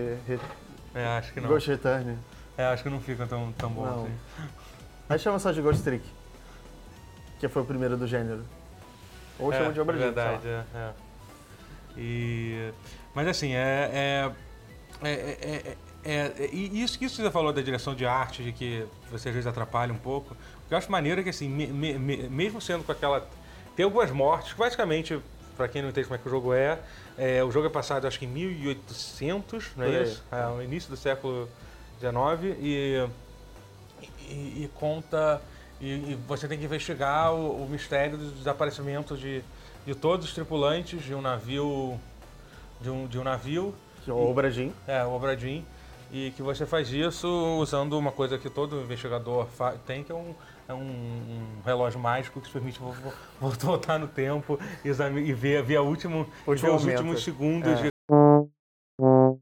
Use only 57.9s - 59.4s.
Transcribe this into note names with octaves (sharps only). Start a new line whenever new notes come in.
D3
C3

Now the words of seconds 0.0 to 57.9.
Re- é, acho que não. Ghost Return. É, acho que não fica tão, tão bom Não. assim. Aí chama só de Ghost Trick. Que foi o primeiro do gênero. Ou chama de Obra é lá. verdade, é, é. E, mas assim, é, é, é, é, é, é- e isso que isso que você falou da direção de arte, de que você às vezes atrapalha um pouco. O que eu acho maneiro é que assim, me- me- me- mesmo sendo com aquela. Tem algumas mortes, que basicamente pra quem não entende como é que o jogo é, é o jogo é passado acho que em 1800, não é aí. isso? É, no início do século XIX e, e, e conta. E, e você tem que investigar o, o mistério do desaparecimento de, de todos os tripulantes de um navio. De um, de um navio Que é o Obradin. é, o Obradim. E que você faz isso usando uma coisa que todo investigador tem, que é um, é um, um relógio mágico que te permite vo- vo- vo- voltar no tempo e ver, ver, a último, ver os últimos segundos É.